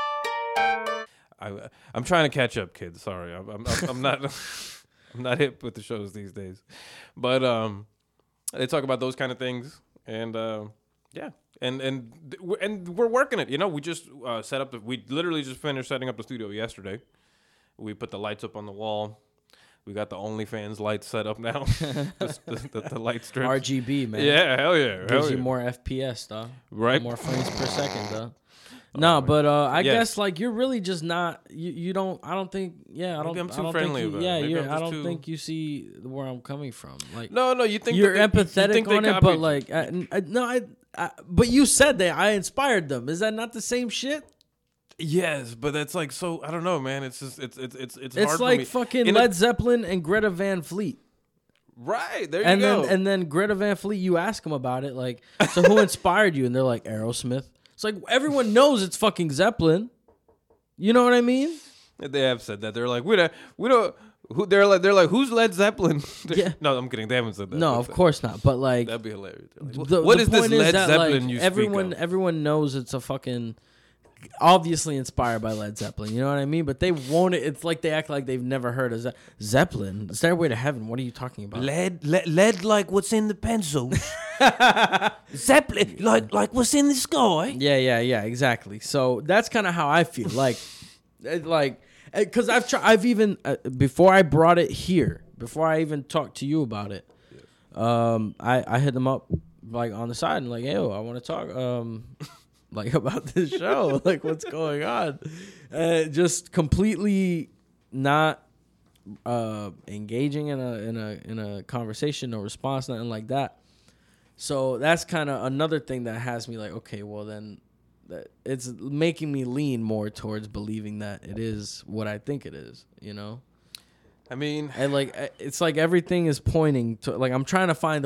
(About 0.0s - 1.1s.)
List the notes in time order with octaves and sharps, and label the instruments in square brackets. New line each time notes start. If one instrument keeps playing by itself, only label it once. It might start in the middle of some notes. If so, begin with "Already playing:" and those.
Already playing: [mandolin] D5 A5
A#4
[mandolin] A3 [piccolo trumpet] G5
[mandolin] D5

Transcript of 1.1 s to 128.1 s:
I I'm trying to catch up, kids. Sorry, I'm I'm, I'm not I'm not hip with the shows these days, but um, they talk about those kind of things, and uh, yeah, and and we're- and we're working it. You know, we just uh, set up. The, we literally just finished setting up the studio yesterday. We put the lights up on the wall. We got the OnlyFans lights set up now. the, the, the, the light strips. RGB man. Yeah, hell yeah, hell Gives yeah. you more FPS, though. Right. More frames per second, though. No, but uh, I Yes. guess like you're really just not. You, you don't. I don't think. Yeah, I don't. Maybe I'm I too don't friendly think you. Yeah, you're, I don't too- think you see where I'm coming from. Like No, no, you think you're they- you empathetic think on it, but like, I, I, no, I, I. But you said that I inspired them. Is that not the same shit? yes, but that's like so. I don't know, man. It's just it's it's it's it's, It's hard for like me. fucking In a- Led Zeppelin and Greta Van Fleet. right there. You and go. then and then Greta Van Fleet, you ask them about it, like, so who inspired you? And they're like Aerosmith. It's like everyone knows it's fucking Zeppelin. You know what I mean? They have said that. They're like, we don't, we don't. Who they're like, they're like, who's Led Zeppelin? Yeah. No, I'm kidding. They havenence said that. No, of course not. But like, That'd be hilarious. Like, the, what the is this Led that, Zeppelin like, you everyone speak of? everyone knows it's a fucking obviously inspired by Led Zeppelin. You know what I mean? But they won't. It's like they act like they've never heard of Ze- Zeppelin. Stairway to Heaven. What are you talking about? Lead, lead, lead, like what's in the pencil. Zeppelin, like like what's in the sky. Yeah, yeah, yeah, exactly. So that's kind of how I feel. Like, it- like, because I've tried. I've even uh, before I brought it here, before I even talked to you about it, um, I I hit them up like on the side and like, yo, I want to talk, um, like about this show, like what's going on, and just completely not uh engaging in a in a in a conversation no response nothing like that. So that's kind of another thing that has me like, okay, well then, that it's making me lean more towards believing that it is what I think it is. You know, I mean, and like it's like everything is pointing to like I'm trying to find